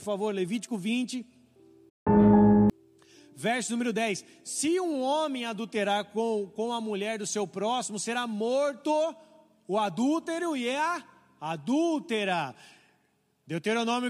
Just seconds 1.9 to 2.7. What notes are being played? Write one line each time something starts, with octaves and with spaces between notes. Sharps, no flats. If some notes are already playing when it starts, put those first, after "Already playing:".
A1 G#2 G#3 A5
G#5